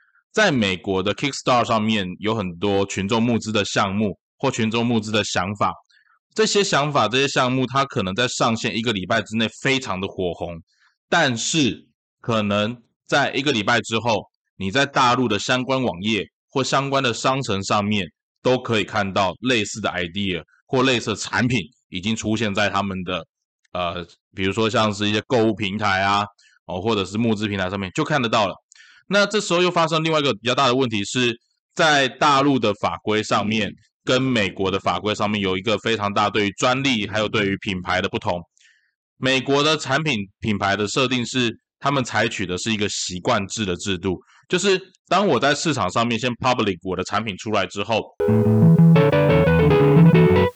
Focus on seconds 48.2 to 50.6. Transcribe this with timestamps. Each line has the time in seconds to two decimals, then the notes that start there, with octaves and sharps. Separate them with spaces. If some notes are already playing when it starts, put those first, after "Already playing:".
Already playing: G#4 B4
48.28 A2
48.45 A2
48.62 E3
48.78 E3
48.95 D3 A4 C#5
49.12 D3 B4 D5
49.29 E2 A4 C#5
49.46 E2 B4
49.59 D3 A4
49.70 G#4 B4
49.80 D3
49.96 E3 A4
50.06 B4
50.13 E3 F#4 A4
50.30 F#2
50.36 B4